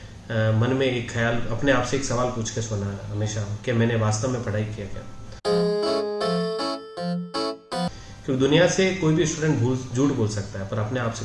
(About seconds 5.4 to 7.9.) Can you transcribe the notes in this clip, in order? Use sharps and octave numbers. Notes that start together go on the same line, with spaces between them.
F3 G#3 G#4
A3 C#4 E4
F3 A3 A4
A3 C#4 E4
F3
A3 C#4 E4
F3 B3 B4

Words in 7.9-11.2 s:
क्योंकि दुनिया से कोई भी स्टूडेंट भूल, झूठ बोल सकता है, पर अपने आप से